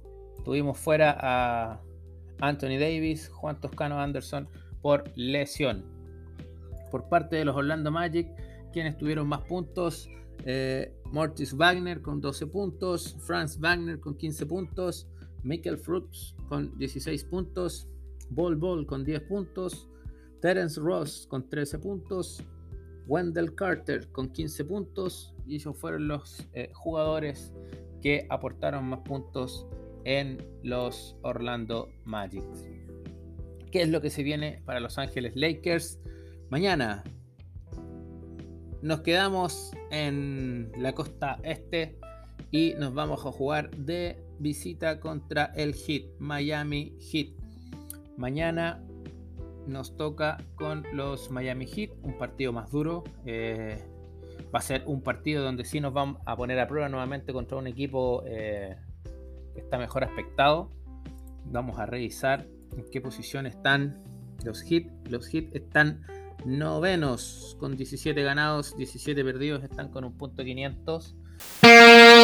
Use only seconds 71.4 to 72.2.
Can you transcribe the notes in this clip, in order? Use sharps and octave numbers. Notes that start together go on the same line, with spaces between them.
A#3